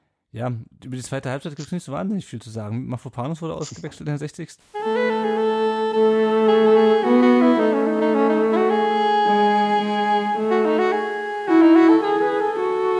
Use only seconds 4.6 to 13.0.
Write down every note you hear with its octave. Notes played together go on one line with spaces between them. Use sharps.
G#4
A3 A4
B4
A4
G#4
A4
A3 A4
G#4
A4
G#4
B3 F#4
F#4
E4
A3 D#4
C#4
D#4
D#4
C#4
D#4
E4
F#4
G#4
G#3
G#3
A3
F#4
D#4
F#4
G#4
E4 F#4
D#4
F#4
A4
G#4 A4
B4
A4
F#4